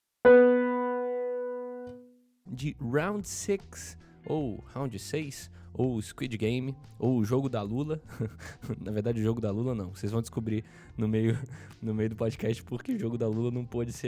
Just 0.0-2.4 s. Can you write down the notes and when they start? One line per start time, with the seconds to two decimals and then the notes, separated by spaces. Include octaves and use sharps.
0.25 B3 B4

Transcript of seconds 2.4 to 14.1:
de Round 6 ou Round 6 ou Squid Game, ou o jogo da Lula. Na verdade, o jogo da Lula não. Vocês vão descobrir no meio, no meio do podcast porque o jogo da Lula não pôde ser